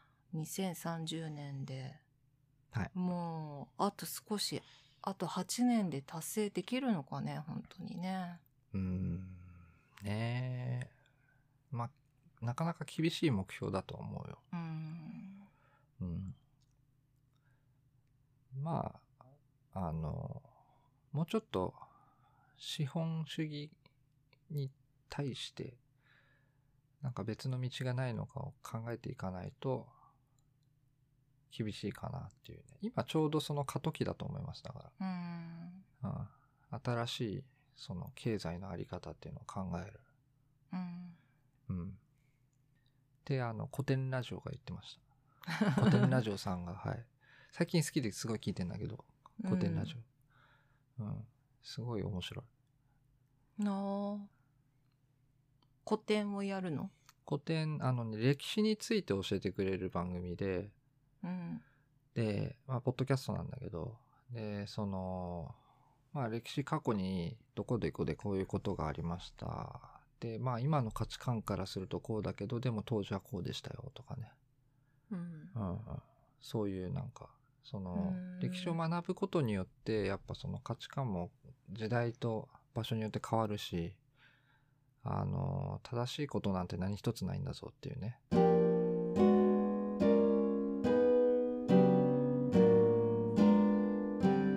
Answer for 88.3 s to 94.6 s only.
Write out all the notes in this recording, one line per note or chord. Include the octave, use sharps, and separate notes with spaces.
F3 A#3 D4 G4
G#3 B3 D4 F#4
G#3 C#4 F4 A#4 D5
B3 D#4 G#4 B4
C#3 F#3 B3 D4 G4
A2 F#3 A#3 D4 F4
G#3 B3 D4 F4 A#4
D3 G3 C4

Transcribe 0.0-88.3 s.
2030年で、はいもう、あと少し、あと8年で達成できるのかね、本当にね。うーん。ねえ。まあ、なかなか厳しい目標だと思うよ。うん。うん。まあ、あの、もうちょっと資本主義に対して、なんか別の道がないのかを考えていかないと、厳しいかなっていうね。今ちょうどその過渡期だと思います。だかうん。ら。うん。新しい、その経済のあり方っていうのを考える。うん。うん。って、あの、古典ラジオが言ってました。古典ラジオさんが、はい。最近好きですごい聞いてんだけど、古典ラジオ。うん。すごい面白い。なあ。古典をやるの？古典、あのね、歴史について教えてくれる番組で、うん。で、まあ、ポッドキャストなんだけど、で、その、まあ、歴史過去にどこどこでこういうことがありました。で、まあ、今の価値観からするとこうだけど、でも当時はこうでしたよ、とかね。うん。うんうん、そういうなんか、そのうん、歴史を学ぶことによって、やっぱその価値観も時代と場所によって変わるし、あの、正しいことなんて何一つないんだぞっていうね。